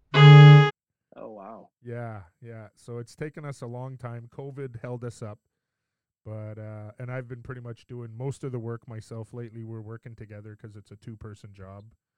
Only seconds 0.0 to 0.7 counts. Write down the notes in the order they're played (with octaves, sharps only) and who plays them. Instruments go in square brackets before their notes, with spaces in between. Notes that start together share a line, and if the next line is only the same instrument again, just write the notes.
[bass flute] D3 [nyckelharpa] G#4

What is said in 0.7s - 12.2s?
Oh wow Yeah, yeah. So it's taken us a long time. COVID held us up. But uh and I've been pretty much doing most of the work myself lately. We're working together cuz it's a two-person job